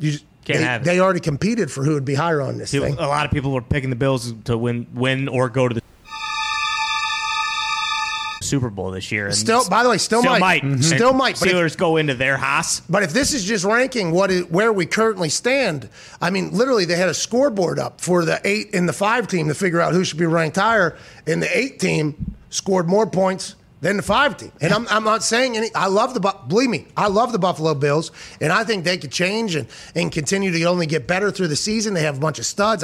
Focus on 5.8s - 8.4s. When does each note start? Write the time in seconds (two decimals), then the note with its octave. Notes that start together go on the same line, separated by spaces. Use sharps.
6.03 A5 D6 D#6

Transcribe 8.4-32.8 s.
Super Bowl this year. And Still- by the way, still might. Mhm. And Still might, but if- Steelers go into their Haas. But if this is just ranking what is, where we currently stand, I mean, literally they had a scoreboard up for the eight and the five team to figure out who should be ranked higher, and the eight team scored more points than the five team. And I'm, I'm not saying any. I love the believe me, I love the Buffalo Bills, and I think they could change and and continue to only get better through the season. They have a bunch of studs.